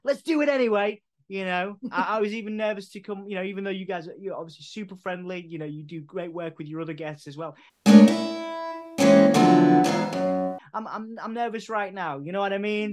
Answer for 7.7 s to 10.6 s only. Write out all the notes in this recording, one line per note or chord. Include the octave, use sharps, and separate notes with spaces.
G#3 A3 D4 A#4 C#5
E4
E3 G#3 A#3 C4 C#4
D3 F3 F#3 B3 E4 A4
E2 G#2 E3 F5
F#2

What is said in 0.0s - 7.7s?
Let's do it anyway you know, I, I, was even nervous to come. You know, even though you guys are you're obviously super friendly. You know, you do great work with your other guests as well.